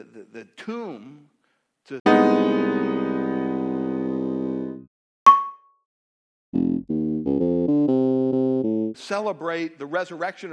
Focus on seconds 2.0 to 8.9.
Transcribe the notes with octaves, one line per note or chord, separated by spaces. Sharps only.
C2 G#3 B3 D#4
C#6
F1
D#2
C#2
F2
D3
C3
C3
A2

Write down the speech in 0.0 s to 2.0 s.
the, the tomb to